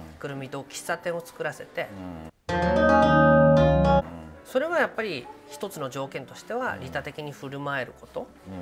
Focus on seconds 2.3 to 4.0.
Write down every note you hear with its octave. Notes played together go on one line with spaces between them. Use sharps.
D#2 F3
F#3 A#3
D#4
A#3 C#4
D#3 D#4
A#3
D#3
C#2 F4
F#3
C#4